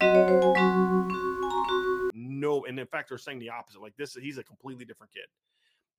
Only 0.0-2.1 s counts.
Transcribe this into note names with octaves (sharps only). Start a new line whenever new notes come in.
F#3 C4 F#4 D#5
C#5
C5
G#5
F#3 C4 F#4 C#6
C4 F#4 C#6
G#5
A#5
C6
C4 F#4 C#6
C#6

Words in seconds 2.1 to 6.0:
No, and in fact, they're saying the opposite. Like this, he's a completely different kid.